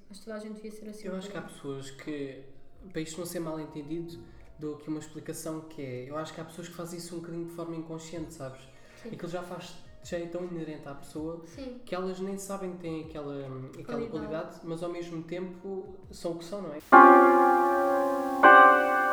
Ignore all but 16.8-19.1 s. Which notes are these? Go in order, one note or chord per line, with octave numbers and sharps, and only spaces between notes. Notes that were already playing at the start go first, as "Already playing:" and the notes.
C4 C#4 F4 G4
G4 C5 D5 F#5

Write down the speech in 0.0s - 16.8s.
Acho que toda a gente devia ser assim. Eu acho que há pessoas que, para isto não ser mal entendido, dou aqui uma explicação que é, eu acho que há pessoas que fazem isso um bocadinho de forma inconsciente, sabes? Sim. Aquilo já faz, já é tão inerente à pessoa Sim, que elas nem sabem que têm aquela, aquela Qualidade. qualidade, mas ao mesmo tempo são o que são, não é?